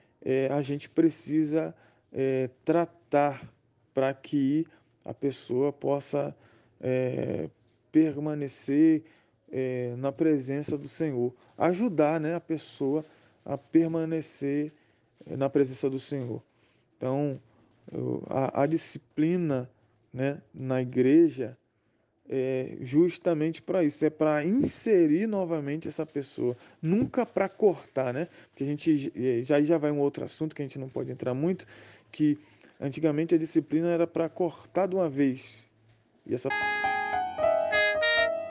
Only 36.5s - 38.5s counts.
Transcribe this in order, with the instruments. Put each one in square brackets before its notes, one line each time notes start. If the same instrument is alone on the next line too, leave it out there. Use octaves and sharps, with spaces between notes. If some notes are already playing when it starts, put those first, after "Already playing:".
Already playing: [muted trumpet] G#4 [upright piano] G#5 A5
[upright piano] G#5
G5
F#5
D#5
E5
[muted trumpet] G#4 [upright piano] D#5
[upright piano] D#5
[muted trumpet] A#4
[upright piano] E5